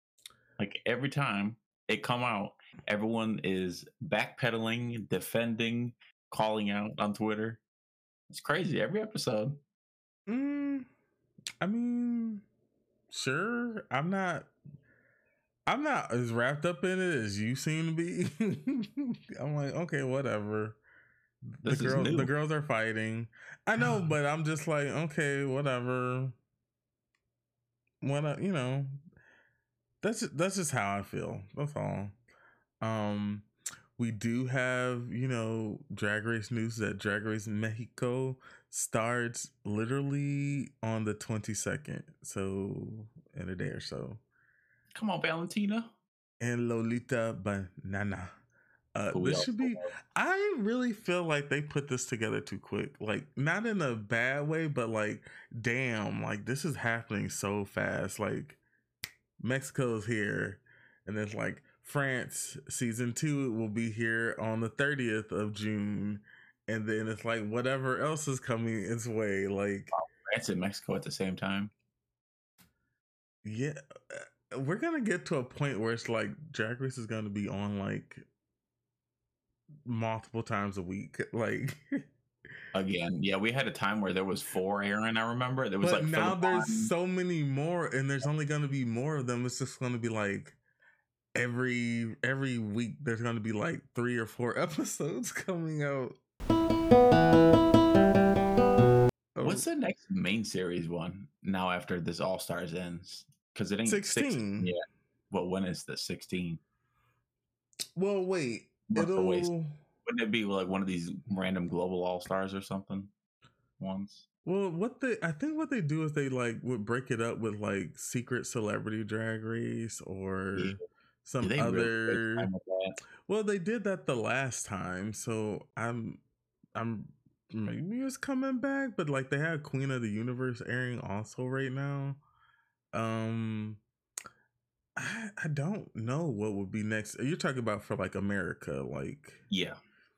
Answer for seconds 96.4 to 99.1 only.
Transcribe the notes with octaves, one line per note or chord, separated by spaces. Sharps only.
E4
E4
B3
E3
E4
E4
E4
G3
G3
G3
B3
B2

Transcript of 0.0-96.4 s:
Like every time it come out, everyone is backpedaling, defending, calling out on Twitter. It's crazy every episode. Mm, I mean, sure. I'm not. I'm not as wrapped up in it as you seem to be. I'm like, okay, whatever. The is girls, the girls are fighting. I know, but I'm just like, okay, whatever. What I- you know, that's that's just how I feel. That's all. Um, we do have you know Drag Race news that Drag Race Mexico starts literally on the 22nd, so in a day or so. Come on, Valentina. And Lolita Banana. Uh, this should be. I really feel like they put this together too quick. Like, not in a bad way, but like, damn, like this is happening so fast. Like, Mexico's here, and it's like France season two will be here on the 30th of June. And then it's like whatever else is coming its way. Like, France and Mexico at the same time. yeah, uh, we're gonna get to a point where it's like Drag Race is gonna be on like multiple times a week. Like, Again, yeah, we had a time where there was four Aaron. I remember there was but like now there's so many more, and there's only gonna be more of them. It's just gonna be like every every week. There's gonna be like three or four episodes coming out.